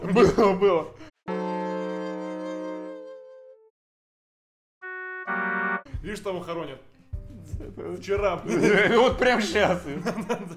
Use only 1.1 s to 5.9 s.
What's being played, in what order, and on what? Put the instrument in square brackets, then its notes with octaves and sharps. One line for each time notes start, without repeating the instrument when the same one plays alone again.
[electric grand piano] F#3 [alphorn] D#4 [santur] A4 [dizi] C5
[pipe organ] F#4
F#3 G3 A#3 F#4 G4 F#5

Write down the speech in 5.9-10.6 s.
Видишь, того хоронят. Вчера. Вот прям сейчас.